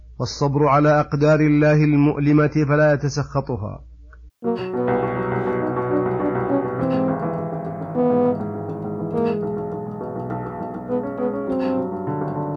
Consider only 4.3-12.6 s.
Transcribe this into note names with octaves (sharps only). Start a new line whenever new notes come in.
F#3 A#3
F#3
B2 B3
C2
B2
F#3
C2
B2
C2 D#4
B2
F#3 D4
C2
B2 D4
C2
C2 C#4
B2
E3 C4
G#2
G#1
E3
G#1
G#1
G#1
G#1
E3 B3
G#2
G#2
G#2
G#1
G#1
G#2
E3
G#3 A#3
G#3
B1
B1
B1
G#3
B2
B1
B1
B2
B1
B1
G#3 B3
C#4
G#3 B3
C#4
F#3 C4
G2
F#3
G2
D3
G#1
D3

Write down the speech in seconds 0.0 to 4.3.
والصبر على أقدار الله المؤلمة فلا يتسخطها